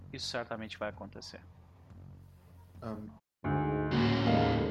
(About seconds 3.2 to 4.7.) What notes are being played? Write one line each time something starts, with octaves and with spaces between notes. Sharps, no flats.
D2 G#2
A2 C#3 F#3 A#3 F#4
D#2 G3 G#3 A#3 D#4 A4 F5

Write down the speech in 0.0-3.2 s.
isso certamente vai acontecer. Ah,